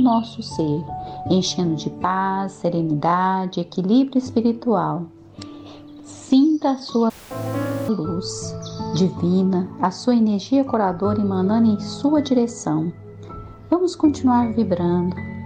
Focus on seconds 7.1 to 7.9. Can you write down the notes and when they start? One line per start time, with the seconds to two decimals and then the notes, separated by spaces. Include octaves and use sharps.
7.31 A2 E3 C4
7.46 C4
7.54 C#4
7.61 D4